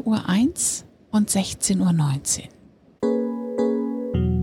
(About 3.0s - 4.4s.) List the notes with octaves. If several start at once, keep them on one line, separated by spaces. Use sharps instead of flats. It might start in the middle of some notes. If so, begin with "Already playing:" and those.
A#3 C#4 G#4 B4
A#3 C#4 G#4 B4
E2 B2 F#3